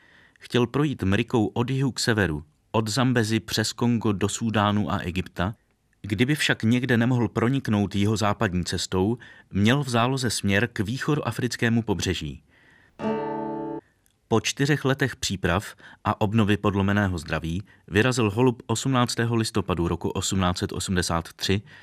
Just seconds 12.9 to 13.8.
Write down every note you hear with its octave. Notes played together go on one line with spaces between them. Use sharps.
E2 D3 A3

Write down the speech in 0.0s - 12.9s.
Chtěl projít Mrikou od jihu k severu, od Zambezi přes Kongo do Súdánu a Egypta, Kdyby však někde nemohl proniknout jeho západní cestou, měl v záloze směr k východoafrickému pobřeží.